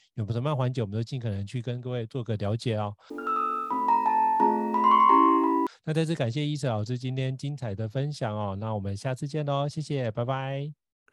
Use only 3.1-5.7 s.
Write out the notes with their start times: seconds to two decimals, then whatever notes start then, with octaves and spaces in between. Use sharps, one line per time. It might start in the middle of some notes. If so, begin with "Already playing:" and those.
Already playing: B3 D4 F4 A4
3.18 F6
3.27 E6
3.36 D#6
3.70 A3 C4 D#4 F#4 A4 B5
3.88 A#5
4.06 A5
4.40 A3 C4 F4 G#4 A#5
4.74 B5
4.84 C6
4.91 C#6
5.00 C6
5.09 C#4 E4 G4 A#5
5.44 B5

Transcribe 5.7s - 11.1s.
那再次感谢伊瑟老师今天精彩的分享哦。那我们下次见喽，谢谢，拜拜。